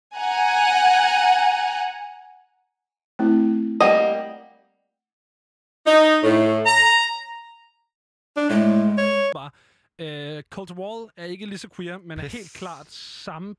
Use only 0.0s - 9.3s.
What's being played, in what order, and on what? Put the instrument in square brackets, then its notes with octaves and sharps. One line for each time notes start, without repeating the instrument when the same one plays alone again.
[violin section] F#5 G#5 A#5
[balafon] A3 C4 E4
[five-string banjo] G3 A#3 D#5 [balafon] F#5
[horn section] D#4
A2
A#5
[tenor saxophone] D4
[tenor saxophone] A2 [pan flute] G#3
[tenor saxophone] C#5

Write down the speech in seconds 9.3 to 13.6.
bare. Øh, Cold Wall er ikke lige så queer, men er Pis. helt klart samme